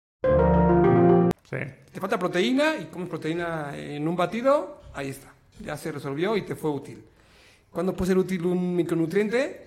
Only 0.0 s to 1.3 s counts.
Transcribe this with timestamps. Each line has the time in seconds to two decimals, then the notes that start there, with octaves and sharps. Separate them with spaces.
0.24 D2 D3 F3 C5
0.39 A#4
0.54 A#4
0.69 F4
0.84 A#2 F3 C4 G4
0.96 F4
1.09 G4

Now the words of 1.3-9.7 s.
Sí. Te falta proteína y comes proteína en un batido, ahí está. Ya se resolvió y te fue útil. ¿Cuándo puede ser útil un micronutriente?